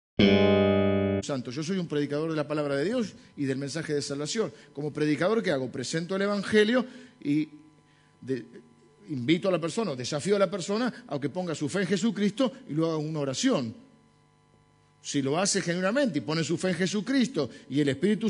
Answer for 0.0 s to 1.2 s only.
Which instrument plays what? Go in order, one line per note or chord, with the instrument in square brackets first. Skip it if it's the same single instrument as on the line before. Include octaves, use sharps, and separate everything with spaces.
[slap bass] G2 [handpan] G3 G#3